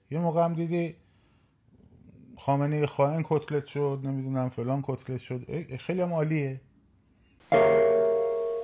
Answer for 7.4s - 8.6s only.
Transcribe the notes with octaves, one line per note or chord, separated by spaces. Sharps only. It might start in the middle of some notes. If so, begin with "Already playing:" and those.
G4 G#4 A#4 C#5 E5 F5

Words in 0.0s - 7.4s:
یه موقع هم دیدی خامنه خائن کتلت شد نمی‌دونم فلان کتلت شد. خیلی عالیه.